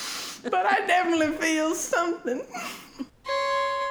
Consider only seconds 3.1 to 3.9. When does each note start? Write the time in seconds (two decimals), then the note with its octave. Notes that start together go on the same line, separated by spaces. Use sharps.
3.26 C#5 C6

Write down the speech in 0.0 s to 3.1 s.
But I definitely feel something.